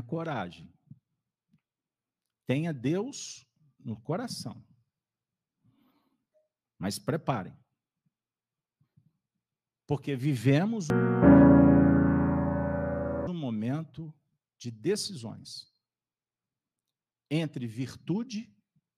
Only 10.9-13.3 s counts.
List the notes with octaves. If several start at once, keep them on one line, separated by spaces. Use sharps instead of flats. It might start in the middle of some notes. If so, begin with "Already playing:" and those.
Already playing: B2 F#3 A#3
E2 C#3 G3 C#4